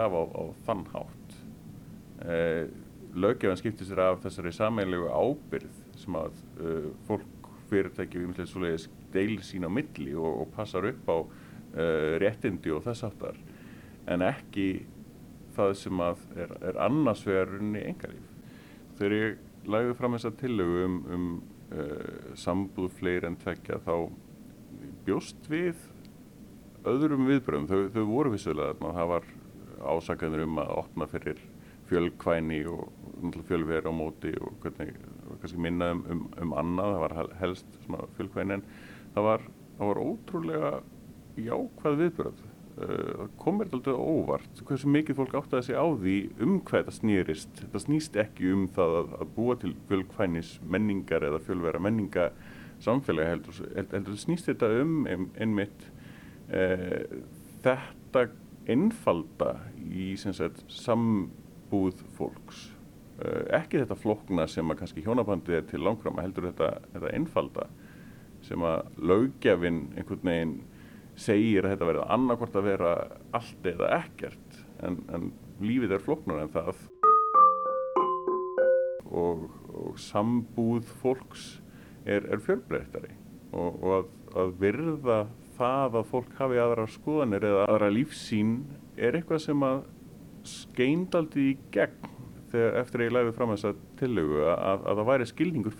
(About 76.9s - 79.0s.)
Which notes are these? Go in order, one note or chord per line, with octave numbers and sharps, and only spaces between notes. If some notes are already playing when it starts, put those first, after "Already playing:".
Already playing: F#4
A4 D#6
C5 D6
C5
F#4 C6
F#4
C5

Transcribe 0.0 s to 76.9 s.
af á, á þann hátt. Uh, löggjafin skipta sér af þessari sameinlegu ábyrð sem að uh, fólk fyrirtæki við umhverfið svoleiðis deilir sín á milli og, og passar upp á réttindi og þess aftar en ekki það sem að er, er annars vegar runni engalíf. Þegar ég lagði fram þessa tillögu um, um uh, sambúð fleiri en tvekja þá bjóst við öðrum viðbröðum. Þau, þau voru vissulega að það var ásakaður um að opna fyrir fjölkvæni og fjölverð á móti og hvernig, kannski minna um, um, um annað, það var helst en það var, það var ótrúlega jákvæð viðbröð uh, komir þetta alltaf óvart hversu mikið fólk átti að segja á því um hvað þetta snýrist. Þetta snýst ekki um það að, að búa til fjölkvænis menningar eða fjölvera menninga samfélagi heldur, heldur snýst þetta um einmitt uh, þetta einfalda í sagt, sambúð fólks ekki þetta flokna sem að kannski hjónabandið er til langrama heldur þetta, þetta einfalda sem að lögjafinn einhvern veginn segir að þetta verður annarkort að vera allt eða ekkert en, en lífið er floknar en það